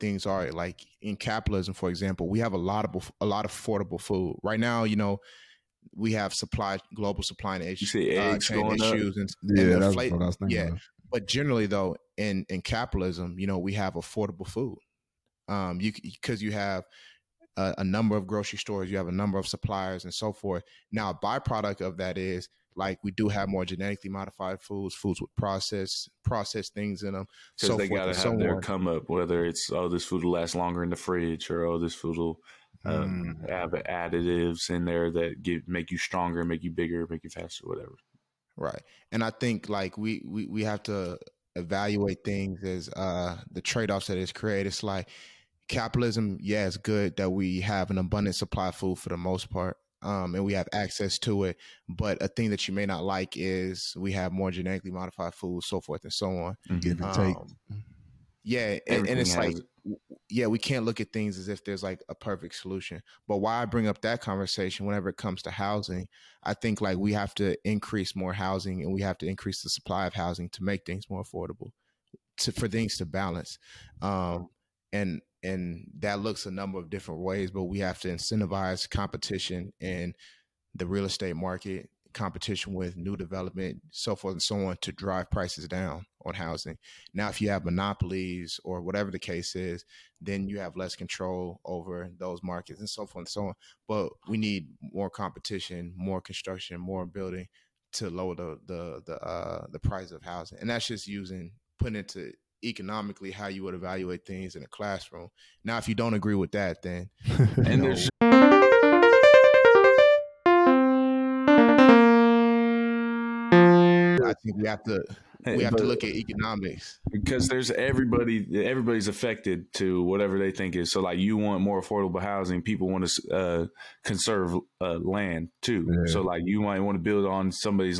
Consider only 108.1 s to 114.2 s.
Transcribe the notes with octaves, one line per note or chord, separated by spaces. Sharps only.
A#3
C4
D4
G4
C5
A#4
D4
F4
A#4
C5
D5
C5
D5
C5
A#4
G4
C5
D5
F4
C4
D4
A#3
D4
C4
A#3
F3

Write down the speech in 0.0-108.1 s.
things are like in capitalism for example we have a lot of a lot of affordable food right now you know we have supply global supply and You see uh, eggs chain going up? issues and, Yeah, and that's what I was thinking. yeah. of. but generally though in in capitalism you know we have affordable food um you because you have a, a number of grocery stores you have a number of suppliers and so forth now a byproduct of that is like we do have more genetically modified foods foods with processed processed things in them Because so they got to have so their on. come up, whether it's oh this food will last longer in the fridge, or oh this food will uh, Mm. have additives in there that give make you stronger, make you bigger, make you faster, whatever. Right. And I think like we we, we have to evaluate things as uh the trade-offs that it's created. It's like capitalism, yeah, it's good that we have an abundant supply of food for the most part. Um, and we have access to it. But a thing that you may not like is we have more genetically modified food, so forth and so on. Give and take. Um, yeah, and, and it's like, w- yeah, we can't look at things as if there's like a perfect solution. But why I bring up that conversation whenever it comes to housing, I think like we have to increase more housing and we have to increase the supply of housing to make things more affordable, to for things to balance. Um, and and that looks a number of different ways, but we have to incentivize competition in the real estate market, competition with new development, so forth and so on, to drive prices down on housing. Now, if you have monopolies or whatever the case is, then you have less control over those markets and so forth and so on. But we need more competition, more construction, more building to lower the the the uh, the price of housing, and that's just using putting into economically how you would evaluate things in a classroom. Now, if you don't agree with that, then And there's